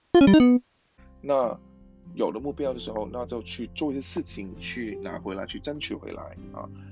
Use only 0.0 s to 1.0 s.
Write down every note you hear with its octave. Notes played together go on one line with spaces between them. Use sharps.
F4
C#4
G3
D#4
B3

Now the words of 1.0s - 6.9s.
那有了目标的时候，那就去做一些事情，去拿回来，去争取回来啊！